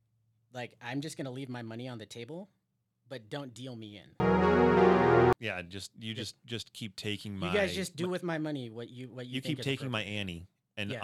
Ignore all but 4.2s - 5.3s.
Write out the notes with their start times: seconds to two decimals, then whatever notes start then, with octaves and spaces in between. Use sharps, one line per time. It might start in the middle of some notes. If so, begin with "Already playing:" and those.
Already playing: E2 B2 F#3 G#4 A#4
4.41 F#4 G#4
4.76 F4 G4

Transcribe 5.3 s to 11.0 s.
yeah just you just just keep taking my you guys just do with my money what you what you, you keep taking my ante and Yeah.